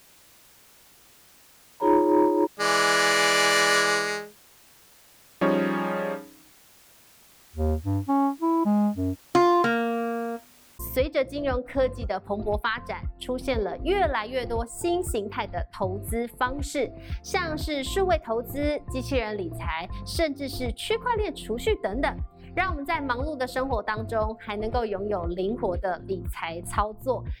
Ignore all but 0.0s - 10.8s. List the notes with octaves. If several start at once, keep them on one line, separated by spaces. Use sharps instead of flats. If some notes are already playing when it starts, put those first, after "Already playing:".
D#4 F4 G#4 C#5 A#5 B5
E3 G#3 D5
F3 G3 C#4 D#4 G#4 C#5
D#2
G2
C#4
E4
G#3
F#2
F4
A#3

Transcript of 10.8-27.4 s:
随着金融科技的蓬勃发展，出现了越来越多新形态的投资方式，像是数位投资、机器人理财，甚至是区块链储蓄等等，让我们在忙碌的生活当中还能够拥有灵活的理财操作，